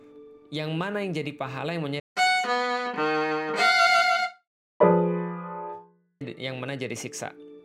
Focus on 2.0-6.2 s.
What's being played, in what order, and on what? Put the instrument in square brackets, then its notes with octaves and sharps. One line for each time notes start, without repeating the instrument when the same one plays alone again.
[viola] F#5
B3
D#3
F5 F#5
[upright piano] F3 G#4 B4 D5 B5